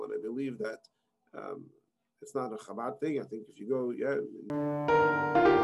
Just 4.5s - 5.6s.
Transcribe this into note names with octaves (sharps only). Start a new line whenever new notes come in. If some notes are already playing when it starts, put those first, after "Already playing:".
Already playing: D3 D4
A#4
F4
G4